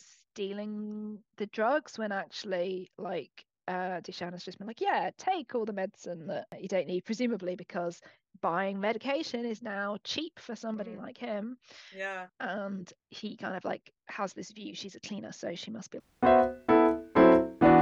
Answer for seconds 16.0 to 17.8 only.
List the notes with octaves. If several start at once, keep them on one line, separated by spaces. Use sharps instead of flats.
B3 F#4 C5 E5
B3 E4 A4
F#3 C4 E4 A4 C5
E3 B3 D4 F#4